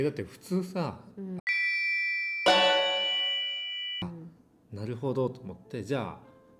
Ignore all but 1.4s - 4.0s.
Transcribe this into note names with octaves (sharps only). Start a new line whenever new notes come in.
B6 D7
C#5 F#5 A5 F#7